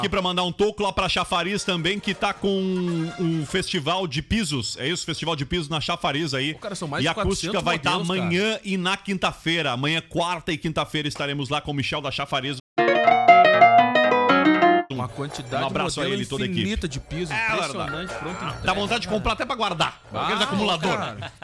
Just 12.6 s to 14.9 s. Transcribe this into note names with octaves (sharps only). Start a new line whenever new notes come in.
A#3 F4
C#5
D#5
A#2 F5
F#5
F#3 F5
D#5
A#2
F5
B3
D#5
G#2
B4
F#3 C#4
D#4
G#2
F4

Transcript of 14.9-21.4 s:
Um, Uma quantidade um abraço a ele toda a equipe. de piso, É, impressionante, pronto. Dá vontade de comprar até pra guardar. Ah, Aqueles acumulador. cara.